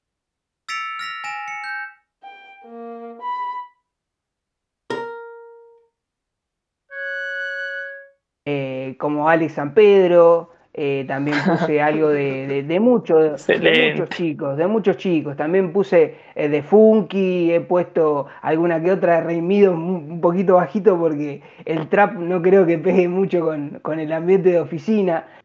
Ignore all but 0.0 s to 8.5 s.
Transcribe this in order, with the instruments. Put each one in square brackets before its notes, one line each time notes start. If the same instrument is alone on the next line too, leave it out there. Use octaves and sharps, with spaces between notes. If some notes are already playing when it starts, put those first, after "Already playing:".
[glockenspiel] E6 A6 B6 C#7 D7 F7
F6 A#6 B6 F7
G#5 A#6 E7
C#7
G6
[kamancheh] G5
A#3
B5
[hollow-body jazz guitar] A#4
[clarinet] C#5 [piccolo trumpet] F#6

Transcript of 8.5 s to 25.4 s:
como Alex San Pedro, eh, también puse algo de, muchos, chicos, de muchos chicos. También puse eh, de Funky, he puesto alguna que otra de Reimido un poquito bajito porque el trap no creo que pegue mucho con, el ambiente de oficina.